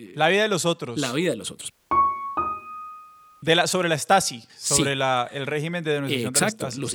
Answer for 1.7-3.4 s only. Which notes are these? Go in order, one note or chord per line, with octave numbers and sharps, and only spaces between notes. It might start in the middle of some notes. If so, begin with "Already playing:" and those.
C#6
D#6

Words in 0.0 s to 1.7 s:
la vida de los otros. La vida de los otros.